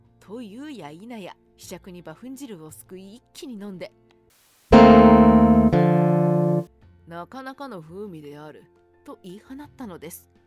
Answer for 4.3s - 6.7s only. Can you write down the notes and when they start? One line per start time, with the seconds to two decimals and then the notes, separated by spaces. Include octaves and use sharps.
4.72 D#2 A3 A#3 C4 D#4
5.73 D3 F3